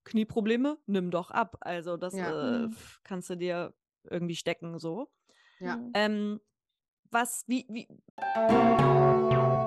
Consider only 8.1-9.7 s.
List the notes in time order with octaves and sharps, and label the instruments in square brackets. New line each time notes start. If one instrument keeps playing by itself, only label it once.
[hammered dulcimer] G5 A5
A3
[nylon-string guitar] C3 A#3 E4 [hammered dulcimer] A3 [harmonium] F#4
[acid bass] C#3 [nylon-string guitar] B3 G#5
[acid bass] C3